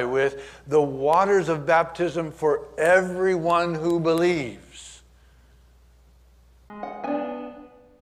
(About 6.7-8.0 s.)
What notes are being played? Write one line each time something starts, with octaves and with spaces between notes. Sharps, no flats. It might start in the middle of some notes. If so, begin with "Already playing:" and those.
Already playing: G#3
F#5
B3 D4 G#5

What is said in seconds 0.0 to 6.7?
with the waters of baptism for everyone who believes.